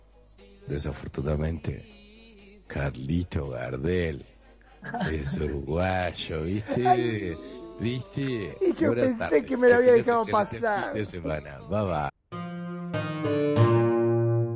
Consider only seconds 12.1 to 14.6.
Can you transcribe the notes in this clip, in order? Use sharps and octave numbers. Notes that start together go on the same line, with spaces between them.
F3
D#3
D3
A#2